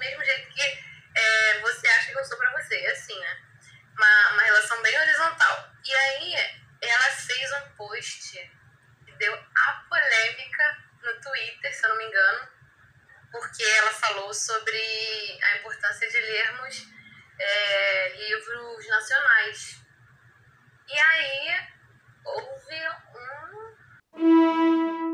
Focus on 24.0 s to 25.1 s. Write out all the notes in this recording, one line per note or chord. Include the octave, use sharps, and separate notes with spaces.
E4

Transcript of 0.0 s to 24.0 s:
mesmo jeito que é, você acha que eu sou para você. Assim, né? Uma, uma relação bem horizontal. E aí, ela fez um post que deu a polêmica no Twitter, se eu não me engano, porque ela falou sobre a importância de lermos é, livros nacionais. E aí houve um,